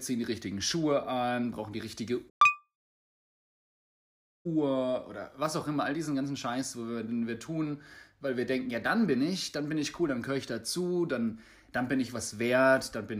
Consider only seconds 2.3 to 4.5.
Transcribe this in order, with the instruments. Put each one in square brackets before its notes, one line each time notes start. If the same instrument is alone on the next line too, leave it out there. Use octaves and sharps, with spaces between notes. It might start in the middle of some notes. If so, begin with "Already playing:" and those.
[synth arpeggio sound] D6 D#7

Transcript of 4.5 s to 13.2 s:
Uhr oder was auch immer, all diesen ganzen Scheiß, den wir tun, weil wir denken, ja, dann bin ich, dann bin ich cool, dann gehöre ich dazu, dann, dann bin ich was wert, dann bin